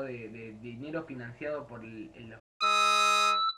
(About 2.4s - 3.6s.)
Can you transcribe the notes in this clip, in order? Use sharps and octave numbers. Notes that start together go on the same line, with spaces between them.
G#3 D#6 E6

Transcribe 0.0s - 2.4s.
de, de dinero financiado por el- los